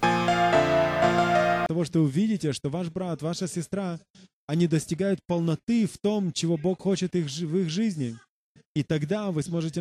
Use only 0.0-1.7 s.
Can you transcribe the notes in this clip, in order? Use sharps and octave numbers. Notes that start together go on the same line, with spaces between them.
A#2 F3 G#5
F5
F2 D3 F3 E5
A#2 F3 F5
F5
D#5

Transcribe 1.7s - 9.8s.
того, что увидите, что ваш брат, ваша сестра, они достигают полноты в том, чего Бог хочет их, в их жизни. И тогда вы сможете